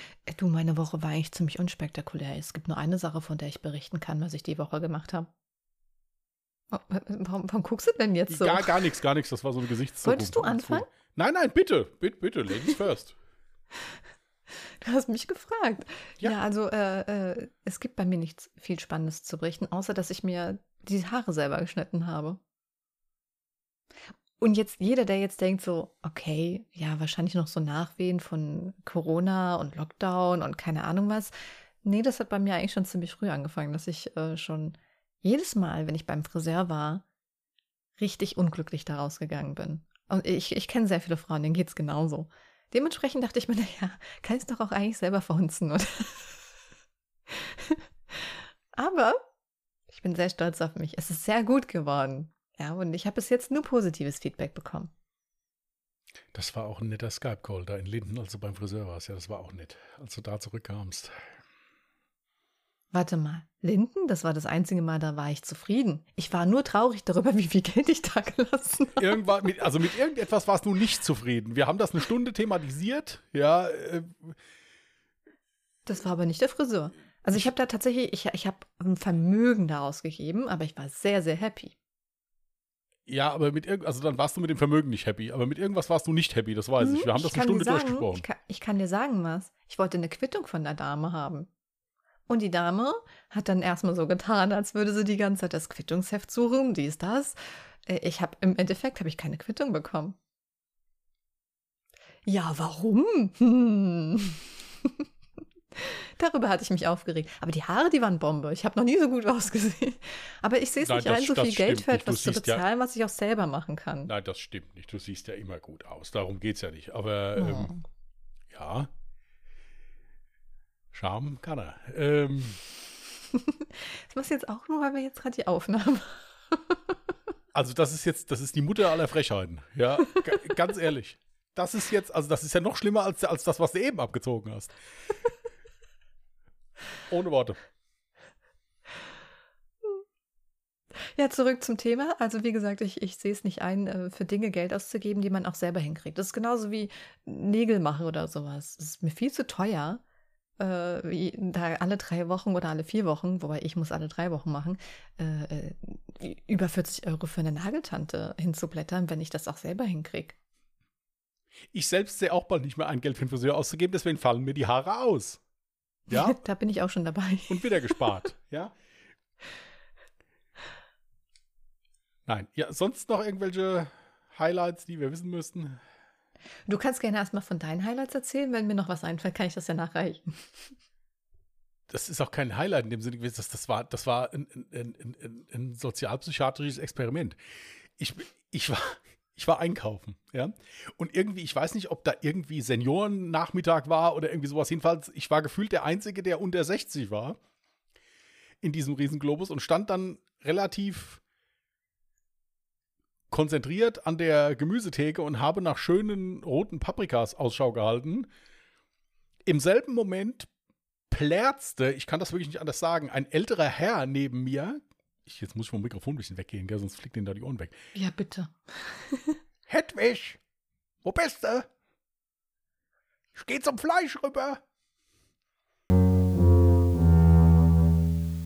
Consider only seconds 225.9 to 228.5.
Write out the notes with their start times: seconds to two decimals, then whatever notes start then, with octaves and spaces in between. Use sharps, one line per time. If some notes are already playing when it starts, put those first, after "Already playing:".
Already playing: F#2
226.33 F2
226.95 E2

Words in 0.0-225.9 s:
Äh, Du, meine Woche war eigentlich ziemlich unspektakulär. Es gibt nur eine Sache, von der ich berichten kann, was ich die Woche gemacht habe. Oh, Warum, warum guckst du denn jetzt so? Gar, gar nichts, gar nichts. Das war so ein Gesichtszuckung. Wolltest du anfangen? Nein, nein, bitte. Bitte, bitte. Ladies first. Du hast mich gefragt. Ja. Ja, also äh, äh, es gibt bei mir nichts viel Spannendes zu berichten, außer dass ich mir die Haare selber geschnitten habe. Und jetzt jeder, der jetzt denkt so, okay, ja, wahrscheinlich noch so Nachwehen von Corona und Lockdown und keine Ahnung was. Nee, das hat bei mir eigentlich schon ziemlich früh angefangen, dass ich äh, schon jedes Mal, wenn ich beim Friseur war, richtig unglücklich da rausgegangen bin. Und ich, ich kenne sehr viele Frauen, denen geht's genauso. Dementsprechend dachte ich mir, naja, kann ich doch auch eigentlich selber verhunzen, oder? Aber ich bin sehr stolz auf mich. Es ist sehr gut geworden. Ja, und ich habe bis jetzt nur positives Feedback bekommen. Das war auch ein netter Skype-Call da in Linden, als du beim Friseur warst. Ja, das war auch nett, als du da zurückkamst. Warte mal, Linden, das war das einzige Mal, da war ich zufrieden. Ich war nur traurig darüber, wie viel Geld ich da gelassen habe. Irgendwann, mit, also mit irgendetwas warst du nicht zufrieden. Wir haben das eine Stunde thematisiert, ja. Äh, das war aber nicht der Friseur. Also ich habe da tatsächlich, ich, ich habe ein Vermögen daraus gegeben, aber ich war sehr, sehr happy. Ja, aber mit irgend, also dann warst du mit dem Vermögen nicht happy, aber mit irgendwas warst du nicht happy, das weiß ich. Wir haben das eine Stunde sagen, durchgesprochen. Ich kann, ich kann dir sagen was. Ich wollte eine Quittung von der Dame haben. Und die Dame hat dann erstmal so getan, als würde sie die ganze Zeit das Quittungsheft suchen, dies, das. Äh, ich habe im Endeffekt habe ich keine Quittung bekommen. Ja, warum? Hm. Darüber hatte ich mich aufgeregt. Aber die Haare, die waren Bombe. Ich habe noch nie so gut ausgesehen. Aber ich sehe es nicht ein, so viel Geld für etwas zu bezahlen, ja, was ich auch selber machen kann. Nein, das stimmt nicht. Du siehst ja immer gut aus. Darum geht's ja nicht. Aber oh. ähm, ja. Charme kann er. Ähm. das machst du jetzt auch nur, weil wir jetzt gerade die Aufnahme. also das ist jetzt, das ist die Mutter aller Frechheiten. Ja, ganz ehrlich. Das ist jetzt, also das ist ja noch schlimmer als, als das, was du eben abgezogen hast. Ohne Worte. Ja, zurück zum Thema. Also wie gesagt, ich, ich sehe es nicht ein, äh, für Dinge Geld auszugeben, die man auch selber hinkriegt. Das ist genauso wie Nägel machen oder sowas. Das ist mir viel zu teuer, äh, da alle drei Wochen oder alle vier Wochen, wobei ich muss alle drei Wochen machen, äh, äh über 40 Euro für eine Nageltante hinzublättern, wenn ich das auch selber hinkriege. Ich selbst sehe auch bald nicht mehr ein, Geld für den Friseur auszugeben, deswegen fallen mir die Haare aus. Ja. da bin ich auch schon dabei. Und wieder gespart, ja. Nein, ja, sonst noch irgendwelche Highlights, die wir wissen müssten? Du kannst gerne erstmal von deinen Highlights erzählen. Wenn mir noch was einfällt, kann ich das ja nachreichen. Das ist auch kein Highlight in dem Sinne gewesen. Das, das war, das war ein, ein, ein, ein sozialpsychiatrisches Experiment. Ich, ich war, ich war einkaufen, ja. Und irgendwie, ich weiß nicht, ob da irgendwie Seniorennachmittag war oder irgendwie sowas. Jedenfalls, ich war gefühlt der Einzige, der unter 60 war in diesem Riesenglobus und stand dann relativ konzentriert an der Gemüsetheke und habe nach schönen roten Paprikas Ausschau gehalten. Im selben Moment plärzte, ich kann das wirklich nicht anders sagen, ein älterer Herr neben mir. Ich, jetzt muss ich vom Mikrofon ein bisschen weggehen, gell, sonst fliegt ihnen da die Ohren weg. Ja, bitte. Hedwig, wo bist du? Ich geh zum Fleisch rüber.